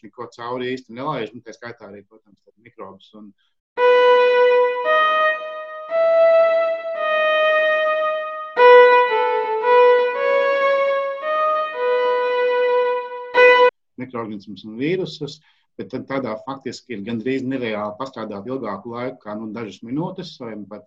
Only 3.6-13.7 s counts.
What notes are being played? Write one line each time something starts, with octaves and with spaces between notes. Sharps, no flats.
B4
D#5
E5
D#5
B4
A4
B4
C#5
D#5
B4
B4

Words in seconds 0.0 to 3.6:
neko cauri īsti nelaiž. Nu, tā skaitā arī, protams, mikrobus un